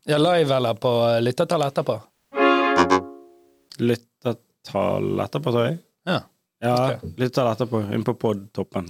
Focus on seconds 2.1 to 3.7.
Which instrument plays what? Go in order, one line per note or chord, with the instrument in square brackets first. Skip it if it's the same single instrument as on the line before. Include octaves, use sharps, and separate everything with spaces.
[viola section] C#4 F4 G#4
[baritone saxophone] F2
F#2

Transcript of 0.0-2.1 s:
ja live eller på lyttertall etterpå?